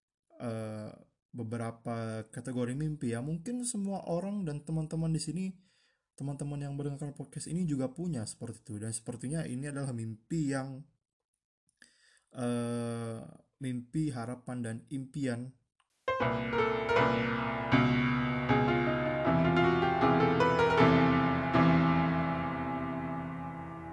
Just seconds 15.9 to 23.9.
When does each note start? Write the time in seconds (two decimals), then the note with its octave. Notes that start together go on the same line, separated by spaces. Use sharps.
16.08 C5
16.20 C2 A#2 B4
16.53 A#4
16.58 A4
16.89 A#4
16.96 C2 A#2 B4
17.72 C#2 B2
18.49 C#2 B2 G#4
18.68 F4
18.87 D#4
19.06 D#4
19.24 E1 E2 C3 E3 E4
19.44 F4
19.56 F4
19.64 F#4
19.82 G4
20.01 E1 E2 C3 E3 G#4
20.20 A4
20.40 B4
20.59 A#4
20.70 A#4
20.77 F1 E2 C3 E3 A4
21.53 F1 E2 C3 E3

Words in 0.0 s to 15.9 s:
uh, beberapa kategori mimpi ya. Mungkin semua orang dan teman-teman di sini, teman-teman yang mendengar podcast ini juga punya seperti itu dan sepertinya ini adalah mimpi yang uh, mimpi, harapan dan impian